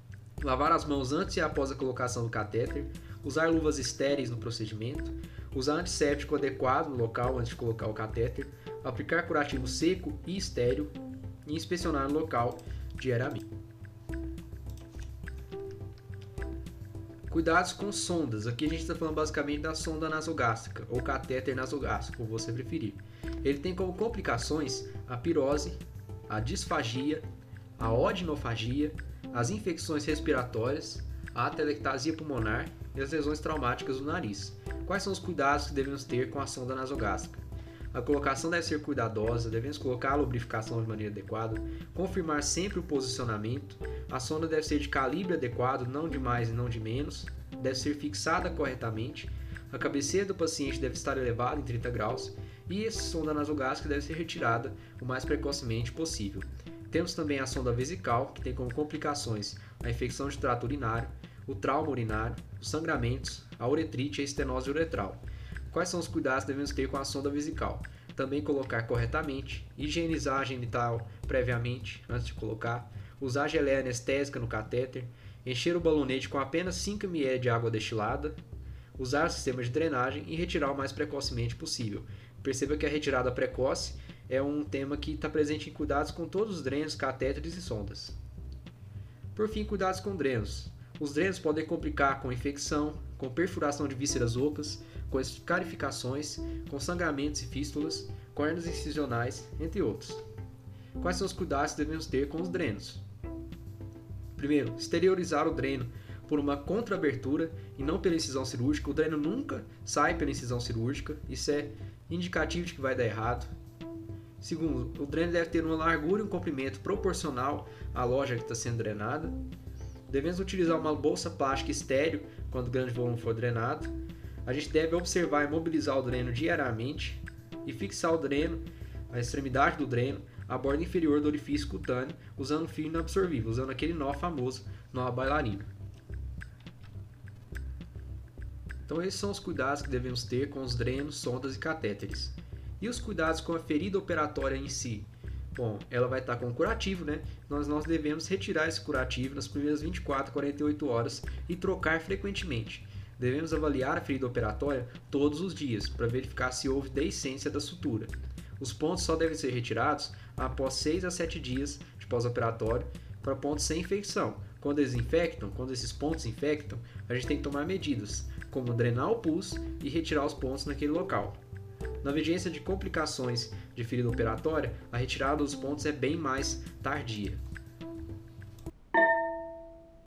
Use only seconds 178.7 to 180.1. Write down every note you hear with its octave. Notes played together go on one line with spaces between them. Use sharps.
E4 E5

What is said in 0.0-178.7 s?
Lavar as mãos antes e após a colocação do catéter. Usar luvas estéreis no procedimento. Usar antisséptico adequado no local antes de colocar o catéter. Aplicar curativo seco e estéreo. E inspecionar no local diariamente. Cuidados com sondas. Aqui a gente está falando basicamente da sonda nasogástrica ou catéter nasogástrico, como você preferir. Ele tem como complicações a pirose, a disfagia, a odinofagia, as infecções respiratórias, a atelectasia pulmonar e as lesões traumáticas do nariz. Quais são os cuidados que devemos ter com a sonda nasogástrica? A colocação deve ser cuidadosa, devemos colocar a lubrificação de maneira adequada, confirmar sempre o posicionamento, a sonda deve ser de calibre adequado, não de mais e não de menos, deve ser fixada corretamente, a cabeceira do paciente deve estar elevada em 30 graus e a sonda nasogástrica deve ser retirada o mais precocemente possível. Temos também a sonda vesical, que tem como complicações a infecção de trato urinário, o trauma urinário, os sangramentos, a uretrite e a estenose uretral. Quais são os cuidados que devemos ter com a sonda vesical? Também colocar corretamente, higienizar a genital previamente, antes de colocar, usar geleia anestésica no catéter, encher o balonete com apenas 5 ml de água destilada, usar o sistema de drenagem e retirar o mais precocemente possível. Perceba que a retirada precoce é um tema que está presente em cuidados com todos os drenos, catéteres e sondas. Por fim, cuidados com drenos. Os drenos podem complicar com infecção, com perfuração de vísceras ocas, com escarificações, com sangramentos e fístulas, hernias incisionais, entre outros. Quais são os cuidados que devemos ter com os drenos? Primeiro, exteriorizar o dreno por uma contraabertura e não pela incisão cirúrgica. O dreno nunca sai pela incisão cirúrgica, isso é indicativo de que vai dar errado. Segundo, o dreno deve ter uma largura e um comprimento proporcional à loja que está sendo drenada. Devemos utilizar uma bolsa plástica estéreo quando o grande volume for drenado. A gente deve observar e mobilizar o dreno diariamente e fixar o dreno, a extremidade do dreno, a borda inferior do orifício cutâneo, usando fio inabsorvível, usando aquele nó famoso, nó bailarina. Então esses são os cuidados que devemos ter com os drenos, sondas e catéteres. E os cuidados com a ferida operatória em si? Bom, ela vai estar com curativo, né? Nós, nós devemos retirar esse curativo nas primeiras 24 a 48 horas e trocar frequentemente. Devemos avaliar a ferida operatória todos os dias para verificar se houve deiscência da sutura. Os pontos só devem ser retirados após 6 a 7 dias de pós-operatório para pontos sem infecção. Quando eles infectam, quando esses pontos infectam, a gente tem que tomar medidas, como drenar o pus e retirar os pontos naquele local. Na vigência de complicações de ferida operatória, a retirada dos pontos é bem mais tardia.